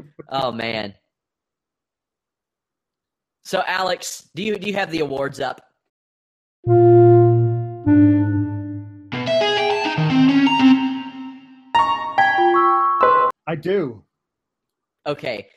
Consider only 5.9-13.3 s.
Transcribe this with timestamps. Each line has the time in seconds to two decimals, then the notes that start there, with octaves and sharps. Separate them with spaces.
6.66 A#2 F4
7.86 G#2 D4
9.13 B2
9.27 E5
9.41 G#4
9.57 G5
9.71 A5
9.85 D#4
9.97 D#3
10.10 C4
10.28 C#4
10.47 A#5
10.59 C4
11.75 A#5 C#6
12.18 G5 A5 G#6 B6
12.38 F4
12.54 C#6 E6
13.01 B4 C6 E6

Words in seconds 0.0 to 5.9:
Oh man. So Alex, do you do you have the awards up?